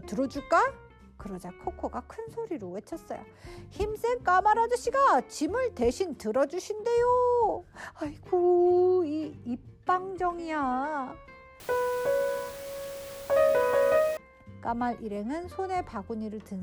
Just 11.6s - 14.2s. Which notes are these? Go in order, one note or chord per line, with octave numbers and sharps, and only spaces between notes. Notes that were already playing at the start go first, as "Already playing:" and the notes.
B4
C#5
C#5
D#5
B4
C#5
D#5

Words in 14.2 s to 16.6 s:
까말 일행은 손에 바구니를 든